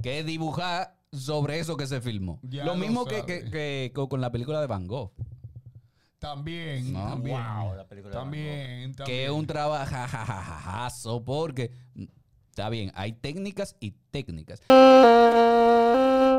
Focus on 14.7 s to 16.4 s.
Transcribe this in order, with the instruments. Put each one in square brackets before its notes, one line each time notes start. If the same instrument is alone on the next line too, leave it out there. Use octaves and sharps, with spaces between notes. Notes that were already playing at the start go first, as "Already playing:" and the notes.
Already playing: [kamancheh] C4
A#3
A#3
C4